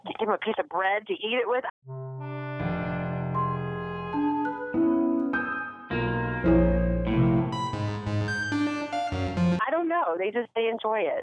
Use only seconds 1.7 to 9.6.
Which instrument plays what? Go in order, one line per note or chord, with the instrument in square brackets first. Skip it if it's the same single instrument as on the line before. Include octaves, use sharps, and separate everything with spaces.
[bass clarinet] C3
[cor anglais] D4
[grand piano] F1
[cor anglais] G#4 [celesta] C6
[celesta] D4 A5
[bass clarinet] B4 [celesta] F#6
[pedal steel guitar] B3 C#4 [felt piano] E4
[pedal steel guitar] G#5 D#6 E6 [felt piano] G6
[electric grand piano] B1 F4 [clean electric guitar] A#3
[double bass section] A#1 [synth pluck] F2 E4 G#4 [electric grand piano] C5 C#5
[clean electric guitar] A2 [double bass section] C3 F3 A#3
[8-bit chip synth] B5
G#2
G#2
G6
D4
F5
F#2
F3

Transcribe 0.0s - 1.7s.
give them a piece of bread to eat it with.